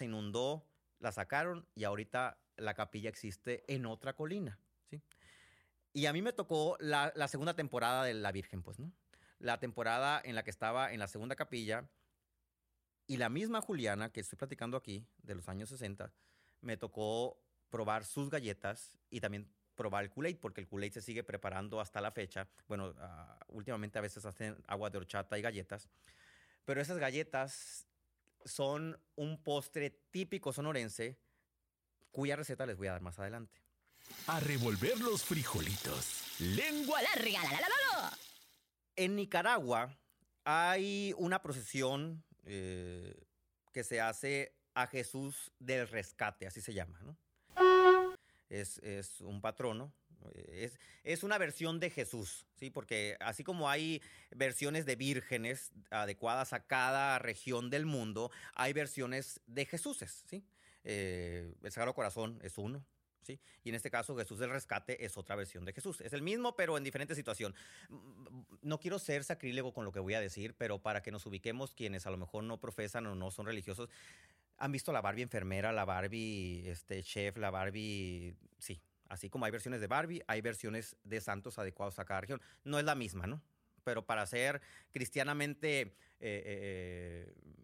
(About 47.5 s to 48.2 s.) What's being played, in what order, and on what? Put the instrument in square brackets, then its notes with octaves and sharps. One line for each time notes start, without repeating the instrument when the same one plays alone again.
[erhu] F#4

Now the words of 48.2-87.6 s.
Es, un patrono, es, es, una versión de Jesús, ¿sí? Porque así como hay versiones de vírgenes adecuadas a cada región del mundo, hay versiones de Jesuses, ¿sí? Eh, el Sagrado Corazón es uno. ¿Sí? Y en este caso Jesús del Rescate es otra versión de Jesús. Es el mismo, pero en diferente situación. No quiero ser sacrílego con lo que voy a decir, pero para que nos ubiquemos quienes a lo mejor no profesan o no son religiosos, han visto la Barbie enfermera, la Barbie este, chef, la Barbie... Sí, así como hay versiones de Barbie, hay versiones de santos adecuados a cada región. No es la misma, ¿no? Pero para ser cristianamente eh, eh,